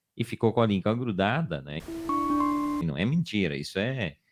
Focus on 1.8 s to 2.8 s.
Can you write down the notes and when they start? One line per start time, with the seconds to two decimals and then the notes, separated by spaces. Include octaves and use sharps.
1.88 E4
2.09 D4 C#6
2.30 D4
2.40 C6
2.52 D4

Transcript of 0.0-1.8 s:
e ficou com a língua grudada, né?